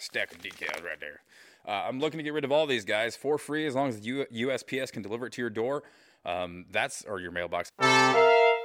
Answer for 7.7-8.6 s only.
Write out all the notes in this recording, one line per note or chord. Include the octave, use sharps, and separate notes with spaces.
C3 G3 A4
A#4 E5 F5